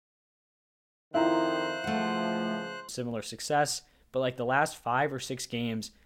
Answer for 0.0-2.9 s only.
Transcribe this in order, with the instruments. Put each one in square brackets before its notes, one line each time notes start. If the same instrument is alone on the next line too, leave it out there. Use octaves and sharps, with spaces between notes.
[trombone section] F2 D#3 [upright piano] E4 F4 A#5 [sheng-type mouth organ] C5 F#6
[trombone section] C#2 F3 [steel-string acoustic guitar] A3 F#5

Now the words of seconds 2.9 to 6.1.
similar success. But like the last five or six games,